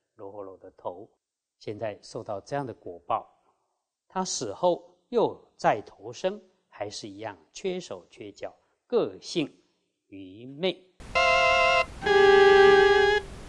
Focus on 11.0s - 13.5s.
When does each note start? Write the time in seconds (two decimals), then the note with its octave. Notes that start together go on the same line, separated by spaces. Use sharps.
11.15 C5 E5 F5
12.06 G4 G#4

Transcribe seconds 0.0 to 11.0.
罗诃罗的头，现在受到这样的果报，他死后又再投生，还是一样缺手缺脚，个性愚昧